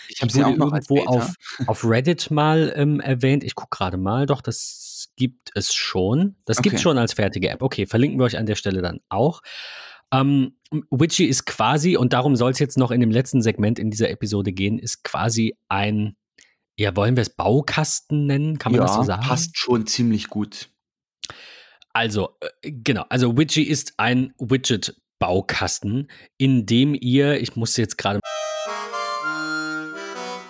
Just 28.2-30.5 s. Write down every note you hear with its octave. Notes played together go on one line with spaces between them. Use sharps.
D#5 E5 G5
G#3 A#3 C#6
D5 F5 C6
D#3 F6
G3 E4
F#3 B3 F#4